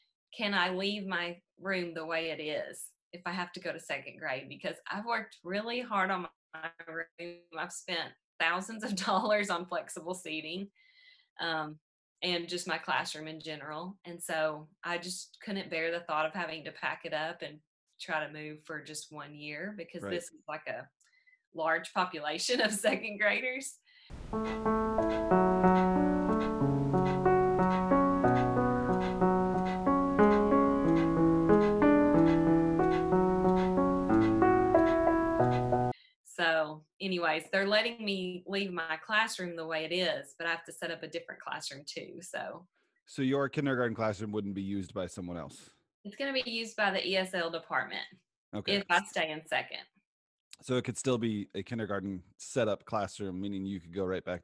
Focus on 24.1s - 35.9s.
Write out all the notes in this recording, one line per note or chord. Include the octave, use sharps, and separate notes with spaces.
A3
A3
E4
F#3
F#3
D4
A3
C#3
F#3
F#4
F#3
C#4
B2
B3
F#3
F#3
F#3
C#4
G#3
C#4
E3
E3
G#3
D4
E3
E3
F#4
F#3
F#3
C#4
A2
F#4
E4
E4
B2
B2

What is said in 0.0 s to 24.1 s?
"Can I leave my room the way it is if I have to go to second grade?" Because I've worked really hard on my room. I've spent thousands of dollars on flexible seating. Um, and just my classroom in general. And so I just couldn't bear the thought of having to pack it up and try to move for just one year because right. this is like a large population of second graders.